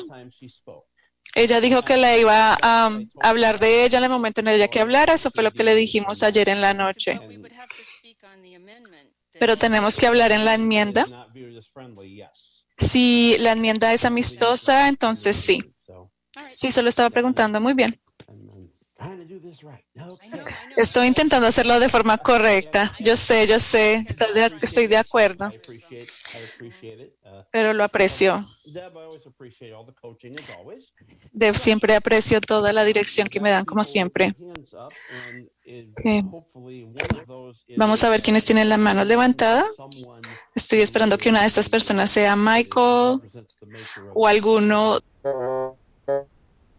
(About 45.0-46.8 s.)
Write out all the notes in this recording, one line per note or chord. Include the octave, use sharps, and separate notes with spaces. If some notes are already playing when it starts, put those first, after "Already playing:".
C#3
C3
B2
C3
C#3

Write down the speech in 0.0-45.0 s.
time she spoke. Ella dijo que la iba a um, hablar de ella en el momento en el que hablara. Eso fue lo que le dijimos ayer en la noche. Pero tenemos que hablar en la enmienda. Si la enmienda es amistosa, entonces sí. Sí, solo estaba preguntando. Muy bien. Estoy intentando hacerlo de forma correcta. Yo sé, yo sé. Estoy de, estoy de acuerdo. I appreciate, I appreciate it. Uh, Pero lo aprecio. Deb, I always appreciate all the coaching as always. De, siempre aprecio toda la dirección que me dan, como siempre. Okay. Vamos a ver quiénes tienen la mano levantada. Estoy esperando que una de estas personas sea Michael o alguno